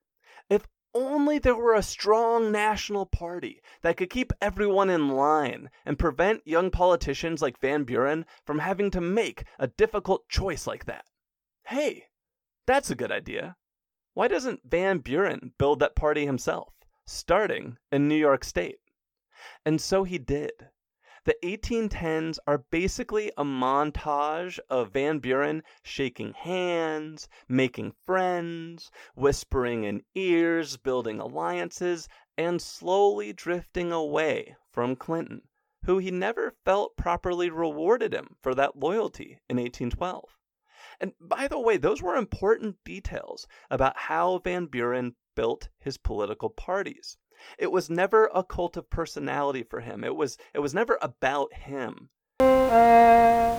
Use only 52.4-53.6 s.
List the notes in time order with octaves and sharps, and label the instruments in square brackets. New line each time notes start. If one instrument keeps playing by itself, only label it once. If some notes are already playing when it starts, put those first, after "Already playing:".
Already playing: [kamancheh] C4
A#3